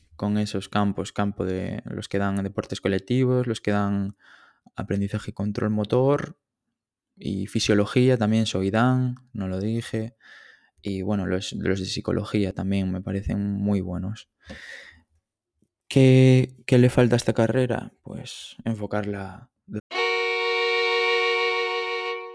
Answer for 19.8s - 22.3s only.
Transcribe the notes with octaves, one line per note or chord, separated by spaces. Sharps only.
F#4 A#4